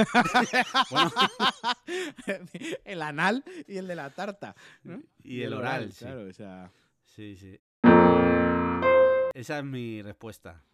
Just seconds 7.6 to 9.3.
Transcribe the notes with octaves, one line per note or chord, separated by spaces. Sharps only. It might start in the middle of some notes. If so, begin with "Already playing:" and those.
F2 A#2
C5